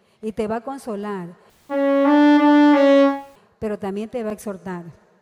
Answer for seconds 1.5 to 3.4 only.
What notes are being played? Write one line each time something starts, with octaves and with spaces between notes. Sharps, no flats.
C#4
D4
D4
C#4